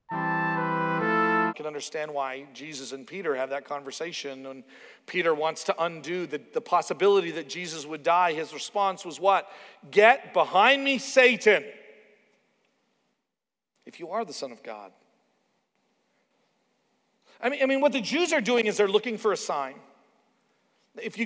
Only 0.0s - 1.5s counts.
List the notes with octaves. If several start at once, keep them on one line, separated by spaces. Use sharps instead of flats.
E3 G3 C4 A5
B4
F3 A3 E4 A4